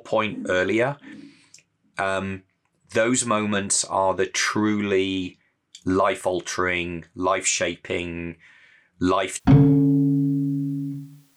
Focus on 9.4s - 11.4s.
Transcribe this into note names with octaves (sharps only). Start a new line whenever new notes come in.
D3 C#4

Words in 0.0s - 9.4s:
point earlier, um, those moments are the truly life altering, life shaping, life